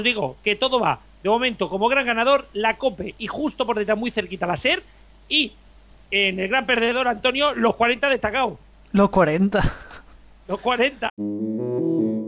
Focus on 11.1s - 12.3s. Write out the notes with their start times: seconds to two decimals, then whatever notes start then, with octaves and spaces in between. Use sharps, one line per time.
11.18 G#2
11.40 A2
11.59 B2
11.79 E3
12.00 A2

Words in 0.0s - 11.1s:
digo que todo va, de momento, como gran ganador, la COPE y justo por detrás, muy cerquita, la SER. Y en el gran perdedor, Antonio, los 40 destacados. Los 40. Los 40.